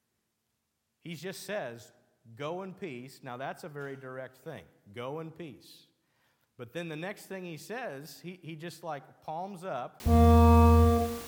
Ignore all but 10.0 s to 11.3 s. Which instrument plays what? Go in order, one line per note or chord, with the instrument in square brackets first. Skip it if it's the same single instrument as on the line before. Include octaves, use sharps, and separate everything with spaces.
[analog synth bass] E2 [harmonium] A#3